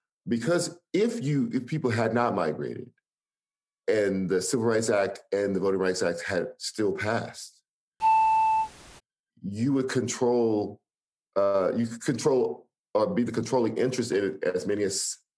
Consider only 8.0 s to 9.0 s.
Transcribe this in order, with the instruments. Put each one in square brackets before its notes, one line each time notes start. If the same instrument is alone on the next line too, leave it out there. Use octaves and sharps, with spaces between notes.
[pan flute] A5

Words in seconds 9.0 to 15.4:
you would control uh, you could control or be the controlling interest in it as many as